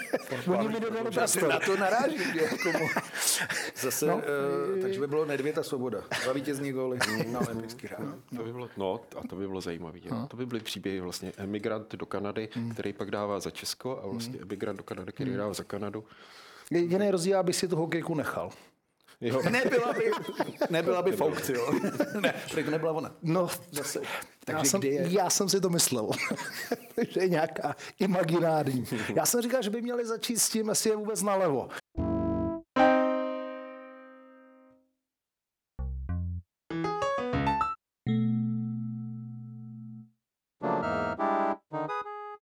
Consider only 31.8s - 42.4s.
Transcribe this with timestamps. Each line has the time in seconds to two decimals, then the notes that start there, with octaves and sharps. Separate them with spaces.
31.97 F#1 D#2 G#2 F#3 E4
32.76 C4 D#4 G5
35.79 C2
36.09 F2
36.70 E3
36.84 G#4
37.02 C#5
37.18 B3
37.33 C#2
37.47 A5
37.61 E6
38.07 B2 A3
40.62 C#3 F3 F#3 A3 A#3 D4
40.82 E2 G#2 A#3 D#4 E5 F6
41.19 G3 G#3 D4 E4 G4
41.73 D3 D#3 D#4
41.88 G#4 B4 D#6
42.05 G#4